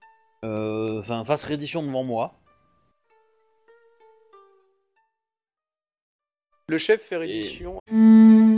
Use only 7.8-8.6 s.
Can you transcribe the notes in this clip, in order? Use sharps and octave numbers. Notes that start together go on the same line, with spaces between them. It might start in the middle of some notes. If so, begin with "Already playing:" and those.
A3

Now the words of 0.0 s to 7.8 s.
enfin, fasse reddition devant moi. Le chef fait reddition.